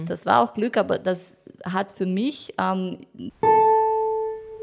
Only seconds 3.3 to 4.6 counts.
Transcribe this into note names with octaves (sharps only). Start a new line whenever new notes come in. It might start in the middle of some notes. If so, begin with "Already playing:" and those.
A4